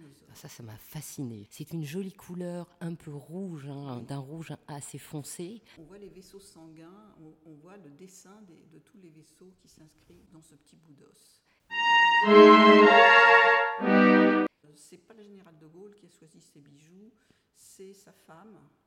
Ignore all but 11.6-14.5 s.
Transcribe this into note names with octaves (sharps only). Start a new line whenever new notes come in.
A#5
G#3 A3 D#4 E5 C6
A#4 C#5 F5 A5 A#5
G3 B3 D#4 G4